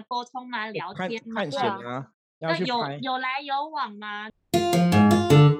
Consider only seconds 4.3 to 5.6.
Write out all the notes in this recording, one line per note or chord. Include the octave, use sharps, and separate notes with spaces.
F4
F3
G#2
F4
D3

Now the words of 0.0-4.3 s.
沟通吗？聊天吗？探险啊？那有有来有往吗？